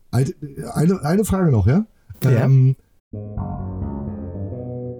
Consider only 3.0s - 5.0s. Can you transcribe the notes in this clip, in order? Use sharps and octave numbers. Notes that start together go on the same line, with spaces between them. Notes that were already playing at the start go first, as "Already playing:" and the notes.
G#2
F#1
F#2
C#2
F2
G2
B2